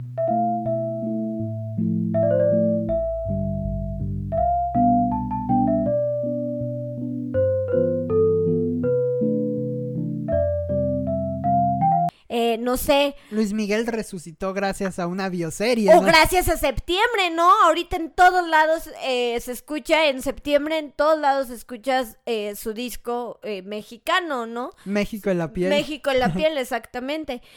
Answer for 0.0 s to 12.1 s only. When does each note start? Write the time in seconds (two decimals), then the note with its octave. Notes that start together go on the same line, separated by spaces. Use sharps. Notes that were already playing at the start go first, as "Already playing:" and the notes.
Already playing: B2
0.18 E5
0.28 A3 E4 F5
0.65 B2 E5
1.02 A3 E4
1.40 A2
1.78 F3 A3 E4
2.14 A2 E5
2.23 D5
2.31 C5
2.40 D5
2.51 F3 A3 E4
2.88 A1 E5
3.25 G2 D3 G3
3.64 A1
4.00 G2 D3 G3
4.32 E5
4.37 C2 F5
4.75 B2 G3 B3 D4 F5
5.11 C2 A5
5.31 A5
5.49 B2 G3 B3 D4 G5
5.67 E5
5.86 B2 D5
6.23 B3 D4
6.61 B2
6.98 B3 D4
7.34 G2 C5
7.68 B4
7.72 E3 B3 F4 C5
8.10 G2 A4
8.46 E3 B3 F4
8.84 C3 B4
9.21 E3 A3 D4
9.58 C3
9.95 E3 A3 D4
10.28 E5
10.32 F2 D5
10.69 C3 G3 C4 D5
11.06 F2 E5
11.44 C3 G3 C4 F5
11.81 E3 G5
11.92 F5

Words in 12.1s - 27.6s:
eh, no sé. Luis Miguel resucitó gracias a una bioserie. O gracias a septiembre, ¿no? Ahorita en todos lados eh, se escucha, en septiembre en todos lados escuchas eh, su disco eh, mexicano, ¿no? México en la piel. México en la piel, exactamente.